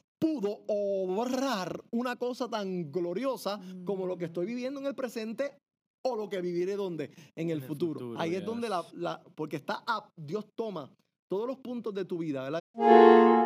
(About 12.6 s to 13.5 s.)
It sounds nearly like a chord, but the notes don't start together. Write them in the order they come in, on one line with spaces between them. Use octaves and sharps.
A#3 G#4 F4 A4 F#4